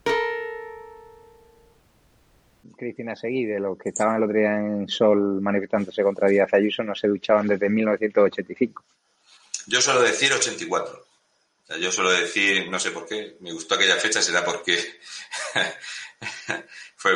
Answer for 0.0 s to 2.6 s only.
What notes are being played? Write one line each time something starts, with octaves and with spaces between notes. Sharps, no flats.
A4 A#4